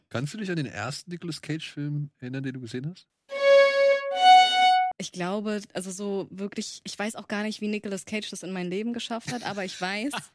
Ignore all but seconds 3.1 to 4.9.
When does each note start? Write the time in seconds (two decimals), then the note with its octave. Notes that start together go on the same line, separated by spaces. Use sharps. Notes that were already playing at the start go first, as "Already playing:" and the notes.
3.35 C#5
4.16 F#5